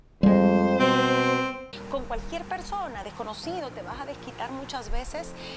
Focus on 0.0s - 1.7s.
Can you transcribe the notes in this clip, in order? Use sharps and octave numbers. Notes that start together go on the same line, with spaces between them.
F2 G3 G#3 C5
B2 C4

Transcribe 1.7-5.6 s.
con cualquier persona, desconocido, te vas a desquitar muchas veces